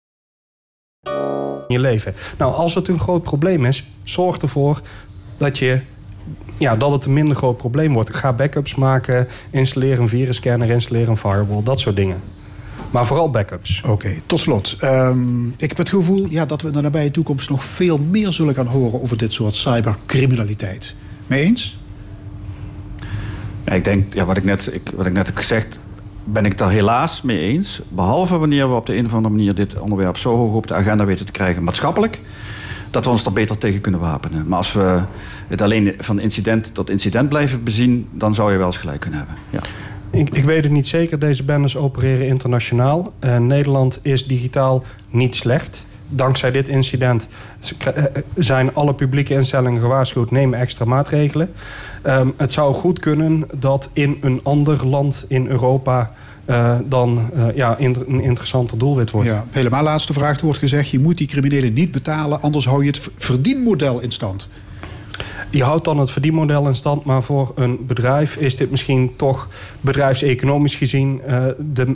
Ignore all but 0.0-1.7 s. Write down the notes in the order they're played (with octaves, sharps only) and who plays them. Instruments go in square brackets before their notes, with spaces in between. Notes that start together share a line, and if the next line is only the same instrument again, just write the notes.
[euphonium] C#2 [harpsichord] F#4 D5 D#5